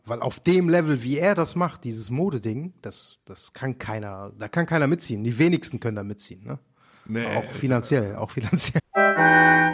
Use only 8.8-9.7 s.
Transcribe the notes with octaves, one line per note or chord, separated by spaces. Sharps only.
G3 G#3 G4 E5 G5
E2 E3 D#4 F#4 B4 G5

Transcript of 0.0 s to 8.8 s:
Weil auf dem Level, wie er das macht, dieses Modeding, das, das kann keiner, da kann keiner mitziehen. Die wenigsten können da mitziehen, ne? Nee, auch finanziell, auch finanziell.